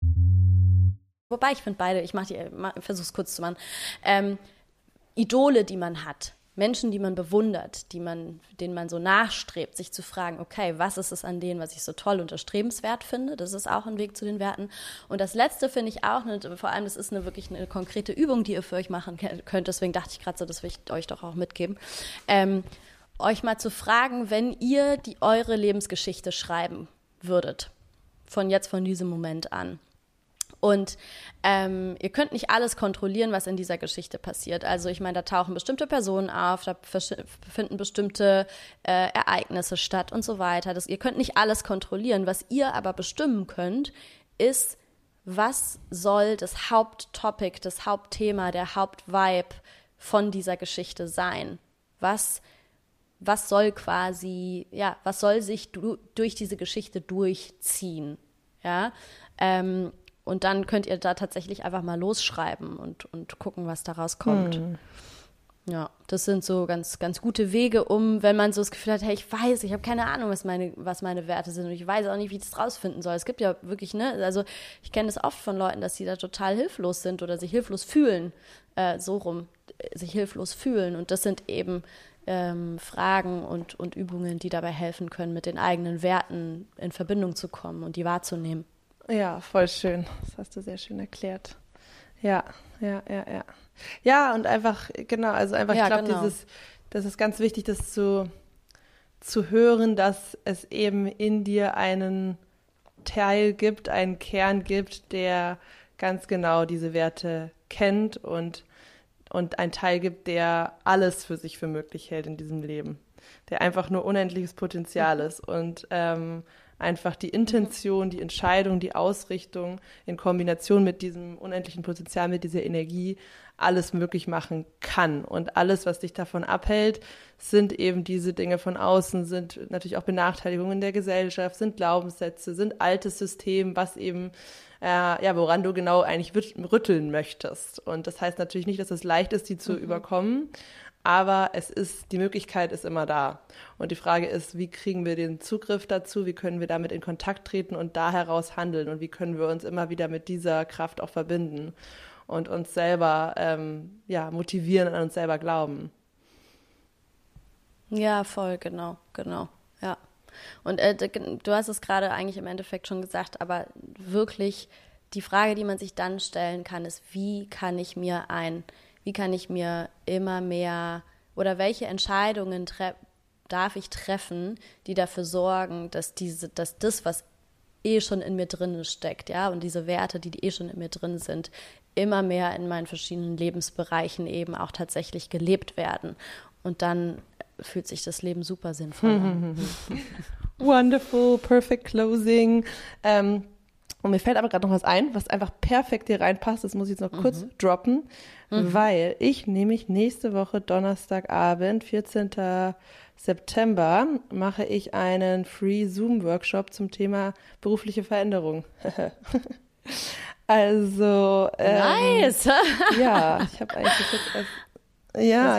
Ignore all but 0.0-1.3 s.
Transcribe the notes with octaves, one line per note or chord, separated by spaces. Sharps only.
E2
F2
F#2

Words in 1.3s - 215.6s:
Wobei ich finde beide, ich mache die, versuche es kurz zu machen. Ähm, Idole, die man hat, Menschen, die man bewundert, die man, denen man so nachstrebt, sich zu fragen, okay, was ist es an denen, was ich so toll und erstrebenswert finde? Das ist auch ein Weg zu den Werten. Und das Letzte finde ich auch, eine, vor allem, das ist eine wirklich eine konkrete Übung, die ihr für euch machen könnt. Deswegen dachte ich gerade so, das will ich euch doch auch mitgeben. Ähm, euch mal zu fragen, wenn ihr die eure Lebensgeschichte schreiben würdet, von jetzt von diesem Moment an und ähm, ihr könnt nicht alles kontrollieren, was in dieser Geschichte passiert. Also ich meine, da tauchen bestimmte Personen auf, da finden bestimmte äh, Ereignisse statt und so weiter. Das, ihr könnt nicht alles kontrollieren. Was ihr aber bestimmen könnt, ist, was soll das Haupttopic, das Hauptthema, der Hauptvibe von dieser Geschichte sein? Was was soll quasi, ja, was soll sich du, durch diese Geschichte durchziehen? Ja, ähm, und dann könnt ihr da tatsächlich einfach mal losschreiben und, und gucken, was daraus kommt. Hm. Ja, das sind so ganz, ganz gute Wege, um, wenn man so das Gefühl hat, hey, ich weiß, ich habe keine Ahnung, was meine, was meine Werte sind und ich weiß auch nicht, wie ich das rausfinden soll. Es gibt ja wirklich, ne, also ich kenne das oft von Leuten, dass sie da total hilflos sind oder sich hilflos fühlen, äh, so rum, sich hilflos fühlen. Und das sind eben ähm, Fragen und, und Übungen, die dabei helfen können, mit den eigenen Werten in Verbindung zu kommen und die wahrzunehmen. Ja, voll schön. Das hast du sehr schön erklärt. Ja, ja, ja, ja. Ja, und einfach, genau, also einfach, ja, ich glaube, genau. dieses, das ist ganz wichtig, das zu, zu hören, dass es eben in dir einen Teil gibt, einen Kern gibt, der ganz genau diese Werte kennt und, und ein Teil gibt, der alles für sich für möglich hält in diesem Leben, der einfach nur unendliches Potenzial ist und ähm, einfach die Intention, die Entscheidung, die Ausrichtung in Kombination mit diesem unendlichen Potenzial, mit dieser Energie alles möglich machen kann. Und alles, was dich davon abhält, sind eben diese Dinge von außen, sind natürlich auch Benachteiligungen der Gesellschaft, sind Glaubenssätze, sind altes System, was eben äh, ja, woran du genau eigentlich rütteln möchtest. Und das heißt natürlich nicht, dass es leicht ist, die zu mhm. überkommen, aber es ist, die Möglichkeit ist immer da. Und die Frage ist, wie kriegen wir den Zugriff dazu? Wie können wir damit in Kontakt treten und da heraus handeln? Und wie können wir uns immer wieder mit dieser Kraft auch verbinden und uns selber, ähm, ja, motivieren, an uns selber glauben? Ja, voll, genau, genau, ja. Und äh, du hast es gerade eigentlich im Endeffekt schon gesagt, aber wirklich die Frage, die man sich dann stellen kann, ist, wie kann ich mir ein wie kann ich mir immer mehr oder welche Entscheidungen darf ich treffen, die dafür sorgen, dass diese, dass das, was eh schon in mir drin steckt, ja, und diese Werte, die, die eh schon in mir drin sind, immer mehr in meinen verschiedenen Lebensbereichen eben auch tatsächlich gelebt werden. Und dann fühlt sich das Leben super sinnvoll an. Wonderful, perfect closing. Ähm, und mir fällt aber gerade noch was ein, was einfach perfekt hier reinpasst. Das muss ich jetzt noch mhm. kurz droppen, mhm. weil ich nämlich nächste Woche Donnerstagabend, 14. September, mache ich einen Free Zoom Workshop zum Thema berufliche Veränderung. also ähm, nice. ja, ich habe eigentlich jetzt als ja,